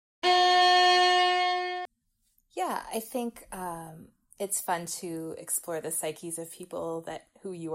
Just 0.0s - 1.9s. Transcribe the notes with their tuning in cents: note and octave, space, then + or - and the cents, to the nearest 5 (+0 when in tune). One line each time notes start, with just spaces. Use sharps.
F#4 -45